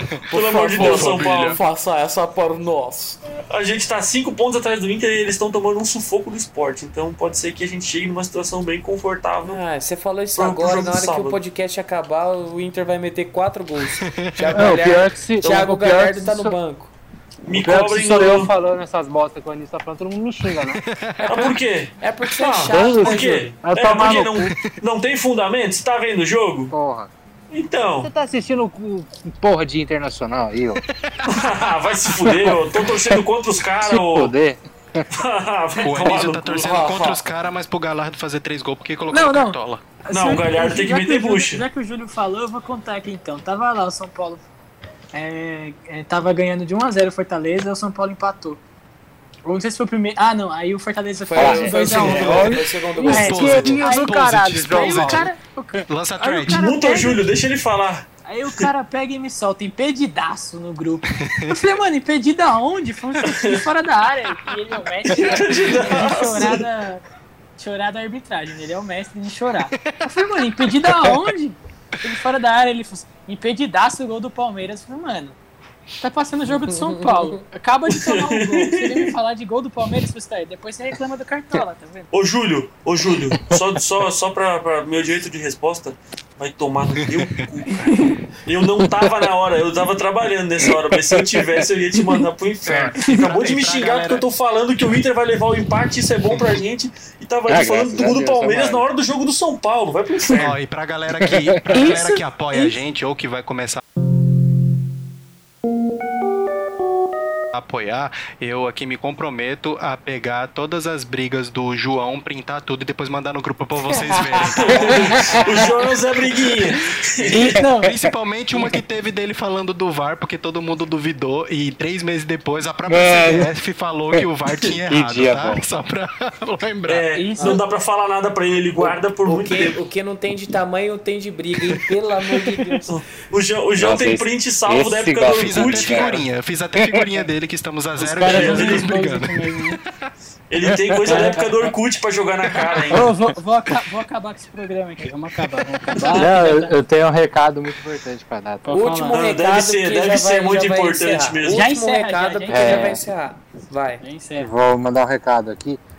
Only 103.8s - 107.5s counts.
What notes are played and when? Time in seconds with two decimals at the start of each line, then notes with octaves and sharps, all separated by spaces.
103.97 C3 F3
105.64 A#3
106.00 F#5
106.22 G4
106.47 D5
106.79 F#4
107.13 D#5